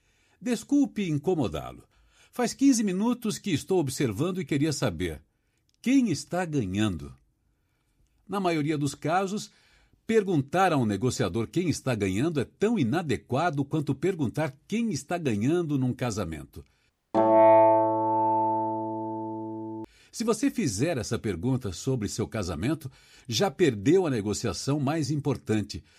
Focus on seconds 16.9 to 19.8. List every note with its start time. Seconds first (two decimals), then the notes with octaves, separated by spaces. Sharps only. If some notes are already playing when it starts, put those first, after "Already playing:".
17.14 A2 A3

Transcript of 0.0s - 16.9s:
Desculpe incomodá-lo. Faz 15 minutos que estou observando e queria saber: quem está ganhando? Na maioria dos casos, perguntar a um negociador quem está ganhando é tão inadequado quanto perguntar quem está ganhando num casamento.